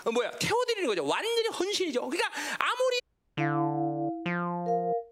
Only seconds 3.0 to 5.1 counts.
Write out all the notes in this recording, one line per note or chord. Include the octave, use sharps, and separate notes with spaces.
D3 E4 F5
F3
A#4 F5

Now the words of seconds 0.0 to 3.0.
어, 뭐야 태워드리는 거죠. 완전히 헌신이죠. 그러니까 아무리